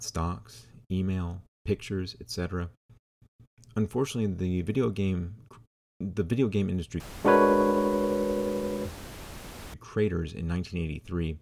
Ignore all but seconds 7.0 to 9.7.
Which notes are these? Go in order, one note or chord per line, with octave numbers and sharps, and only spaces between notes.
G#3 D4 F#4 A#4 B4 C#5